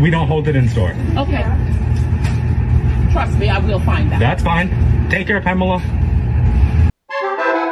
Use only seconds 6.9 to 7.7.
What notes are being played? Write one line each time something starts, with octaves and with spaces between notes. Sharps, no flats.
C#5 A5 C6
C4 G4
E4 B4 C5 E5 A5
E4 F#5 G#5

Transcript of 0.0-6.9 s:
We don't hold it in store. Okay. Trust me, I will find that. That's fine. Take care, Pamela.